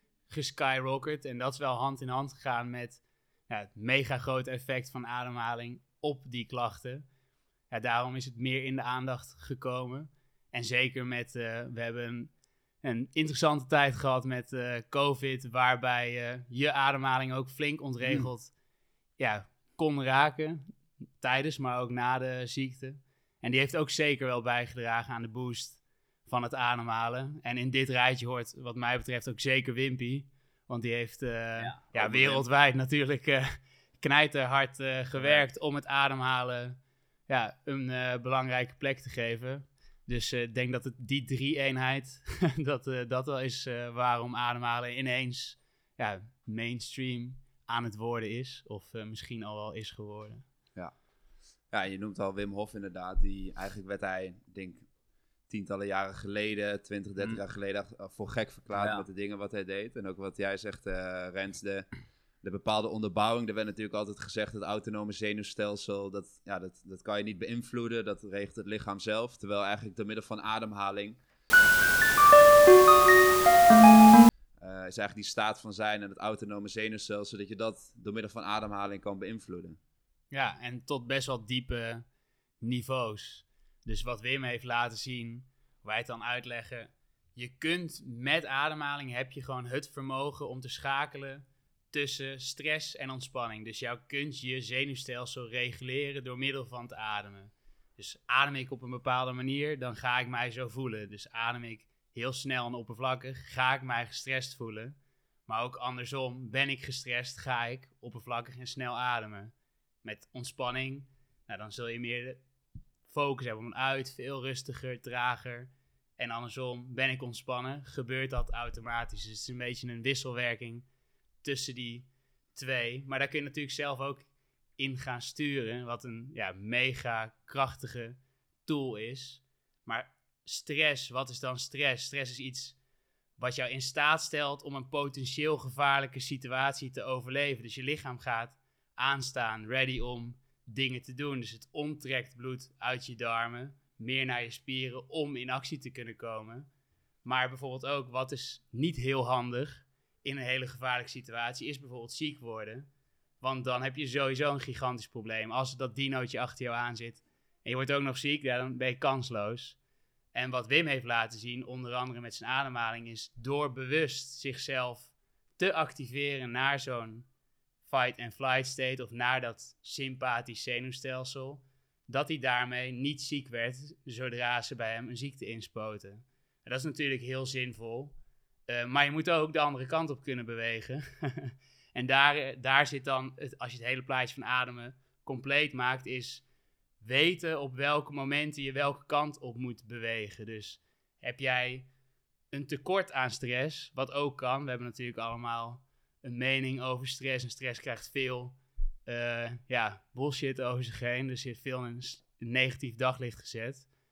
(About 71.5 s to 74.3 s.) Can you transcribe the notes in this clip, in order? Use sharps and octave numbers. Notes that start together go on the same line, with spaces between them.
F#6
G6
A6
D6
D5
F#4
D#6
A#6
F5
A3
G#5
A#3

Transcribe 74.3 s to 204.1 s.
uh, is eigenlijk die staat van zijn en het autonome zenuwstelsel, dat je dat door middel van ademhaling kan beïnvloeden. Ja, en tot best wel diepe niveaus. Dus wat Wim heeft laten zien, wij het dan uitleggen. Je kunt met ademhaling heb je gewoon het vermogen om te schakelen tussen stress en ontspanning. Dus jou kunt je zenuwstelsel reguleren door middel van het ademen. Dus adem ik op een bepaalde manier, dan ga ik mij zo voelen. Dus adem ik heel snel en oppervlakkig, ga ik mij gestrest voelen. Maar ook andersom, ben ik gestrest, ga ik oppervlakkig en snel ademen. Met ontspanning, nou, dan zul je meer focus hebben op uit, veel rustiger, trager. En andersom, ben ik ontspannen, gebeurt dat automatisch. Dus het is een beetje een wisselwerking tussen die twee. Maar daar kun je natuurlijk zelf ook in gaan sturen. Wat een ja, mega krachtige tool is. Maar stress, wat is dan stress? Stress is iets wat jou in staat stelt om een potentieel gevaarlijke situatie te overleven. Dus je lichaam gaat aanstaan, ready om dingen te doen. Dus het onttrekt bloed uit je darmen, meer naar je spieren om in actie te kunnen komen. Maar bijvoorbeeld ook, wat is niet heel handig, in een hele gevaarlijke situatie is bijvoorbeeld ziek worden. Want dan heb je sowieso een gigantisch probleem. Als dat dinootje achter jou aan zit en je wordt ook nog ziek, dan ben je kansloos. En wat Wim heeft laten zien, onder andere met zijn ademhaling, is door bewust zichzelf te activeren naar zo'n fight-and-flight state of naar dat sympathisch zenuwstelsel, dat hij daarmee niet ziek werd zodra ze bij hem een ziekte inspoten. En dat is natuurlijk heel zinvol, uh, maar je moet ook de andere kant op kunnen bewegen. en daar, daar zit dan, het, als je het hele plaatje van ademen compleet maakt, is weten op welke momenten je welke kant op moet bewegen. Dus heb jij een tekort aan stress, wat ook kan. We hebben natuurlijk allemaal een mening over stress. En stress krijgt veel uh, ja, bullshit over zich heen. Dus je veel in een negatief daglicht gezet.